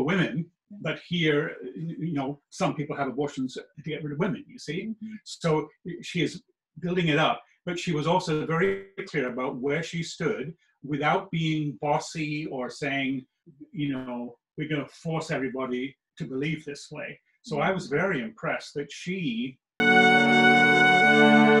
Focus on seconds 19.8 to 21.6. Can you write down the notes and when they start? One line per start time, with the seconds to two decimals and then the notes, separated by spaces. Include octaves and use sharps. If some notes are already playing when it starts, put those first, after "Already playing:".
Already playing: D3 F#3 A#3 F#5
20.32 F#5
21.04 D3 A3 D4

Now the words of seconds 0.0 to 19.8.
women. But here, you know, some people have abortions to get rid of women. You see, Mhm. so she is building it up. But she was also very clear about where she stood without being bossy or saying, you know, we're going to force everybody to believe this way. So I was very impressed that she,